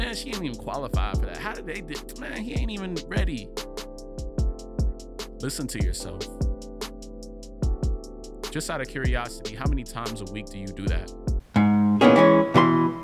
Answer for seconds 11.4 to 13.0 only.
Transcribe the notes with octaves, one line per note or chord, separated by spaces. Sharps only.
G#2
A#2 D#3 E3 B3 C#4 G#4
E3 G#3 C#4 C#5
B2 E3 D#5 C6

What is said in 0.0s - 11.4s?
Man, she ain't even qualified for that. How did they did, man, he ain't even ready. Listen to yourself. Just out of curiosity, how many times a week do you do that?